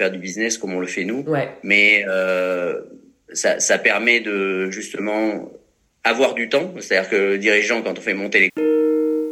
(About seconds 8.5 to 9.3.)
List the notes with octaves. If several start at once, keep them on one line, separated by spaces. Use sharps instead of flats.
D#4 A#4